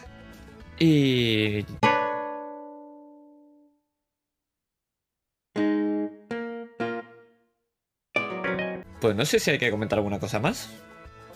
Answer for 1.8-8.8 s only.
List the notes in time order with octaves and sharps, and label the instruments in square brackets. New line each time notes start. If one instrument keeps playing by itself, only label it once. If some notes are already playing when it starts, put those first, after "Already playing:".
[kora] D4 B4 C#5
[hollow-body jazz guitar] G#3 D#4
A#3
A#3 F4
[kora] G#3 B3 E4 [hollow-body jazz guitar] D5
[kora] F#3 A#3
[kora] F#3 C4 [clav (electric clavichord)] C#4 A#4 B4
[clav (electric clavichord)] D#5 G#5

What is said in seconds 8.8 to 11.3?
pues no sé si hay que comentar alguna cosa más.